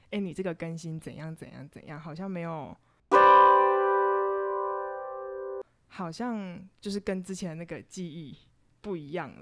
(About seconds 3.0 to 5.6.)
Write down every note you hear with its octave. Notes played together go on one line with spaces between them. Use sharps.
G4 B4 C5 D5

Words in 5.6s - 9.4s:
好像就是跟之前那个记忆不一样了。